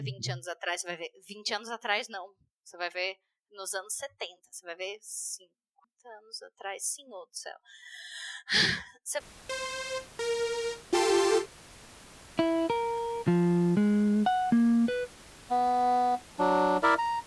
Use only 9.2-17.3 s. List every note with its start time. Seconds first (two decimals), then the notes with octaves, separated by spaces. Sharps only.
9.49 C5
10.19 A#4
10.93 F4 G4 A4 G5 A5 C6
12.39 E4
12.70 A#4
13.28 F3
13.77 G#3
14.26 F#5
14.52 A#3
14.88 B4
15.50 B3
16.39 F#3 D4
16.83 E4 A#4 D5 E5
16.98 A#5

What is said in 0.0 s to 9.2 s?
20 uhum. anos atrás, você vai ver. 20 anos atrás, não. Você vai ver nos anos 70. Você vai ver 50 anos atrás, senhor do céu. Você